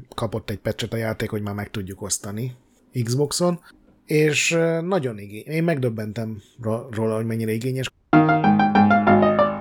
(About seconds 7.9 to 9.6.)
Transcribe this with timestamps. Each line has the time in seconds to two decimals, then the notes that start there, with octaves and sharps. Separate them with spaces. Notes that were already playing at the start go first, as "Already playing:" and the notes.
8.13 D#3 F5
8.29 F5
8.44 G#2 G5
8.59 G5
8.75 G#2 G5
8.90 F5
9.07 G#1 F5
9.22 D#5
9.39 D5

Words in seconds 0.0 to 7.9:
kapott egy pecset a játék, hogy már meg tudjuk osztani. Xboxon, és nagyon igény. Én megdöbbentem róla, hogy mennyire igényes.